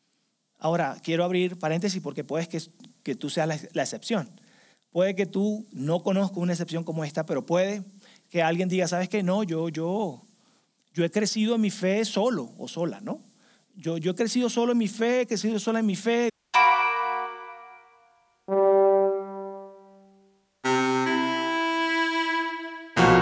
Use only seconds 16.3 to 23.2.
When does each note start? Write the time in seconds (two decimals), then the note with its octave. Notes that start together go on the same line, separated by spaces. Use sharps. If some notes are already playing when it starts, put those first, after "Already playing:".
16.54 A#3 F#4 B5 D6
18.49 G3
20.65 C3
21.06 E4
22.97 B1 A#2 F3 F#4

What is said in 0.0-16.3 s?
Ahora, quiero abrir paréntesis porque puedes que, que tú seas la, excepción. Puede que tú no conozcas una excepción como esta, pero puede que alguien diga, ¿sabes qué? No, yo, yo, yo he crecido en mi fe solo o sola, ¿no? Yo, yo he crecido solo en mi fe, he crecido sola en mi fe.